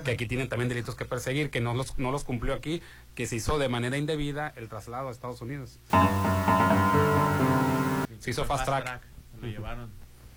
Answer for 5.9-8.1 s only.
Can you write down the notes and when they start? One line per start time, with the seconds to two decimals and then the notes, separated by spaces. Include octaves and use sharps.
5.93 F#2
6.02 G2
6.25 F#2
6.48 F#2
6.60 F#2
6.70 G2
6.93 D3
7.17 D3
7.39 C3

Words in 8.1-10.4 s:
se hizo fast track. Lo llevaron.